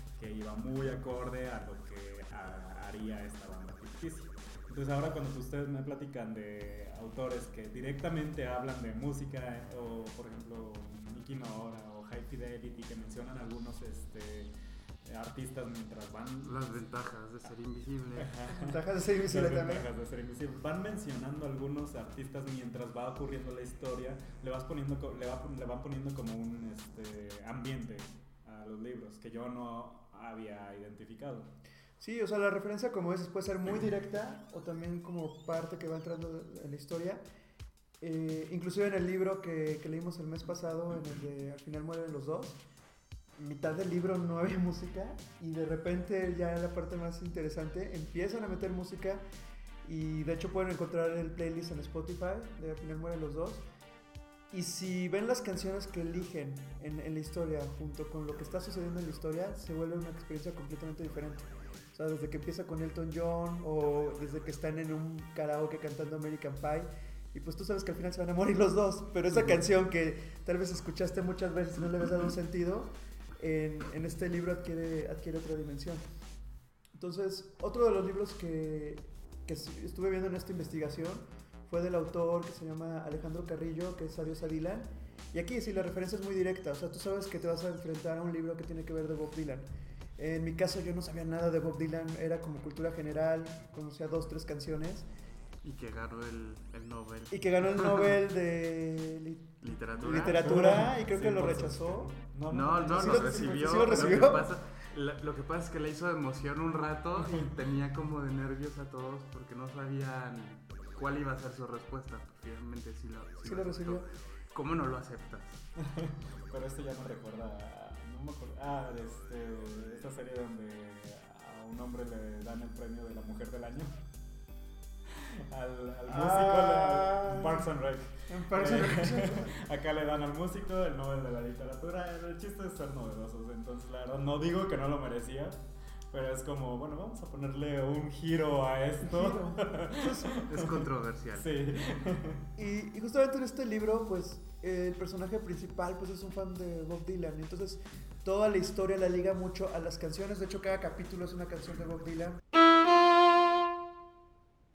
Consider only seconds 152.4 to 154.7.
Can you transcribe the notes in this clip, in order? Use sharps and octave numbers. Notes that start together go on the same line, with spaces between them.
E4
F4